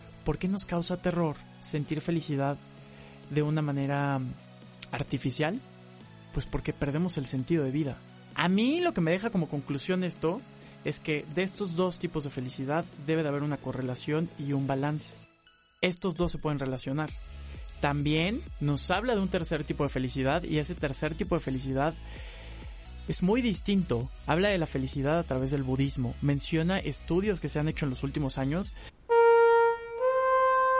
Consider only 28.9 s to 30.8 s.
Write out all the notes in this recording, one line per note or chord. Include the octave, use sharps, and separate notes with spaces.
A#4
C5